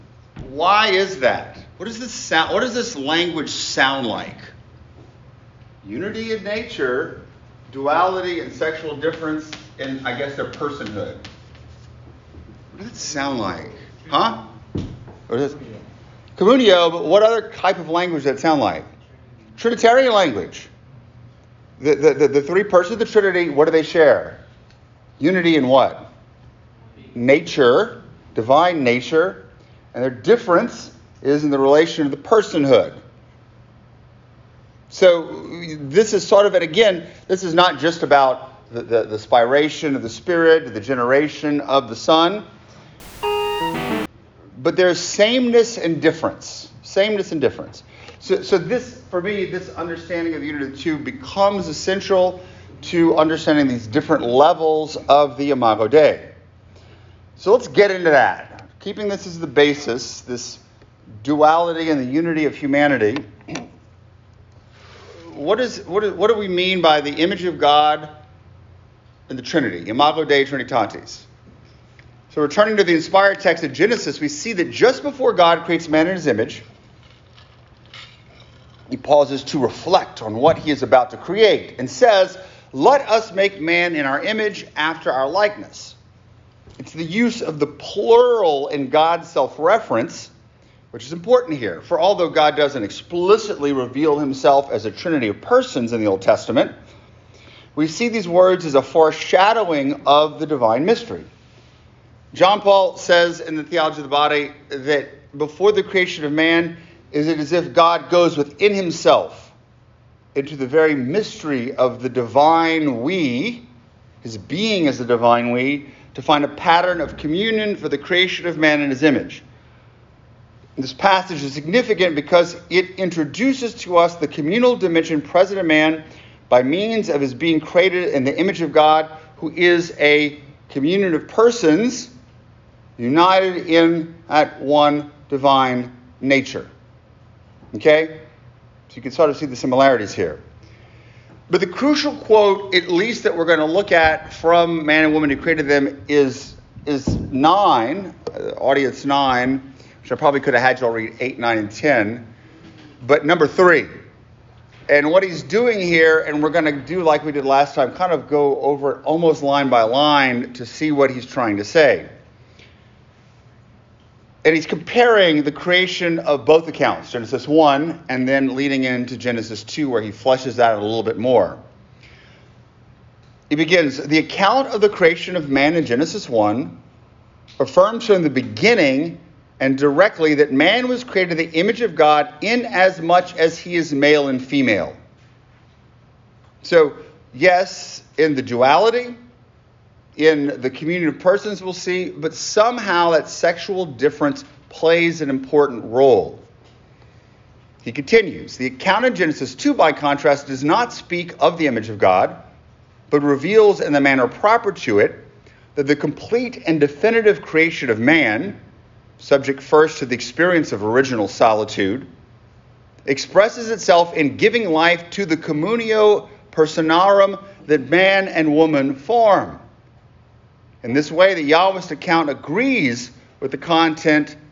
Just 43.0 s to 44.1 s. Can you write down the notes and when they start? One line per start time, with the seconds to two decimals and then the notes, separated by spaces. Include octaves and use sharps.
43.23 G#4 A#5
43.60 E3
43.74 B3 G4
43.90 G3 A3 D#4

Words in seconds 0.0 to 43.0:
Why is that? What does this sound what does this language sound like? Unity in nature, duality and sexual difference in I guess their personhood. What does it sound like? Huh? What is Communio, but what other type of language does it sound like? Trinitarian language. The, the, the, the three persons of the Trinity, what do they share? Unity in what? Nature, divine nature, and their difference is in the relation of the personhood. So this is sort of, and again, this is not just about the, the, the spiration of the Spirit, the generation of the Son,